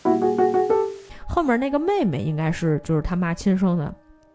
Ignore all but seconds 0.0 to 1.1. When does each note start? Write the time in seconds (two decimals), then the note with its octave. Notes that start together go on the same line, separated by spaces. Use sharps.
0.05 A#2 G3 E4 F#4
0.21 F#4 G#4
0.38 F#4 G#4
0.54 F#4 G#4
0.69 G4 A4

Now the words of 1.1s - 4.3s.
后面那个妹妹应该是就是他妈亲生的，